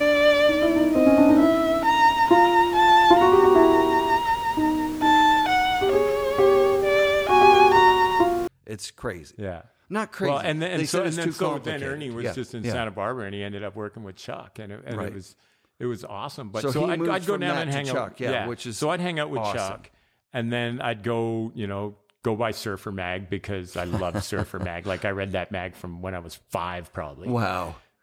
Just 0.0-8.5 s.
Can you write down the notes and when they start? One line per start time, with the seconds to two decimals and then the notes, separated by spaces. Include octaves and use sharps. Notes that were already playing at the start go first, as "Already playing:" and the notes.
Already playing: D4 D5
0.49 D#4
0.62 E4
0.76 D#4
0.94 C4 D#5
1.06 C#4
1.18 D4
1.29 D#4
1.39 E4 E5
1.85 A#5
2.30 F4 A#5
2.75 A5
3.10 F4
3.21 F#4 A#5
3.32 G4
3.43 F#4
3.55 E4
4.57 D#4
5.02 D#4 A5
5.48 F#5
5.81 G4
5.93 G#4 C#5
6.38 G4
6.84 D5
7.29 F#4 G#5
7.41 G4
7.53 F#4
7.74 F#4 A#5
8.20 F4